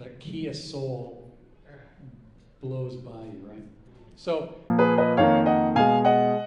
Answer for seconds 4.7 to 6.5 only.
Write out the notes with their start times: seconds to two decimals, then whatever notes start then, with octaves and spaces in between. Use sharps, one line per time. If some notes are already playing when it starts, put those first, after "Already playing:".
Already playing: A#2 F3 A#3
4.78 G#4 B4
4.98 B4 D#5
5.17 F2 D#3 A#3 C#5 F5
5.46 D#5 F#5
5.75 B2 G#3 F5 G#5
6.05 D#5 F#5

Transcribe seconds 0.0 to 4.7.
a Kia Soul blows by you, right? So